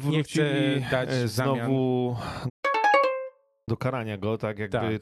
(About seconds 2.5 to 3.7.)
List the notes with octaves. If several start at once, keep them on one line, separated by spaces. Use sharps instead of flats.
C#5
A4
G#5
C#5
C5